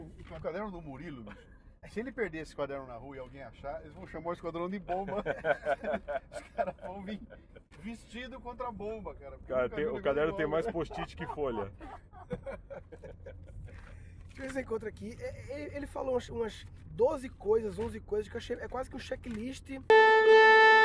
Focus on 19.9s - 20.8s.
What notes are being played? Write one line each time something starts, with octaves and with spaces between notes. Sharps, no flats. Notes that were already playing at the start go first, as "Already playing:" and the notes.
Already playing: A4
A4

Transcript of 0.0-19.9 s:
O, o, o, caderno do Murilo, bicho. Se ele perder esse caderno na rua e alguém achar, eles vão chamar o esquadrão de bomba. Os caras vão vir vestido contra a bomba, cara. cara tem, o caderno tem mais post-it que folha. Ver se encontra aqui. É, é, ele falou umas 12 coisas, 11 coisas que eu achei. É quase que um checklist